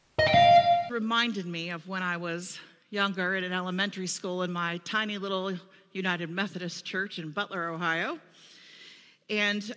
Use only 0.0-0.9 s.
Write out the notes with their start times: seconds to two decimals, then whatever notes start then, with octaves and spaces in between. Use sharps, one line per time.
0.19 D#5
0.27 G5
0.34 F5